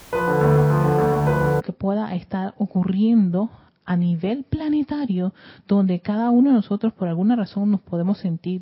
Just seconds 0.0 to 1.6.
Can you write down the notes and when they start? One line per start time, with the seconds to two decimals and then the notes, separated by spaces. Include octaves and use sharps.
0.13 F3 B4
0.28 D3
0.41 D2
0.55 D2
0.70 F3
0.84 D3
0.98 D2
1.12 D2
1.27 F3 B4
1.42 D3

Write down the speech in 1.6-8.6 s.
que pueda estar ocurriendo a nivel planetario, donde cada uno de nosotros por alguna razón nos podemos sentir,